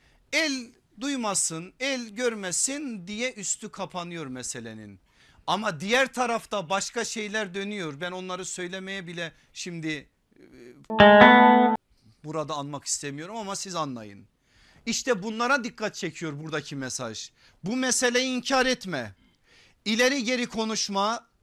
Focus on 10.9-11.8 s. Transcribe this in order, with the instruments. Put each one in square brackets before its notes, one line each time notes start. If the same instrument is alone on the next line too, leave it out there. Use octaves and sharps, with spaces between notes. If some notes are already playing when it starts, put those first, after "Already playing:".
Already playing: [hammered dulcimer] A3
[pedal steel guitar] G#3
[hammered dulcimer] A3 [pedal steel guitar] B3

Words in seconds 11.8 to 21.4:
burada anmak istemiyorum ama siz anlayın. İşte bunlara dikkat çekiyor buradaki mesaj. Bu meseleyi inkar etme. İleri geri konuşma,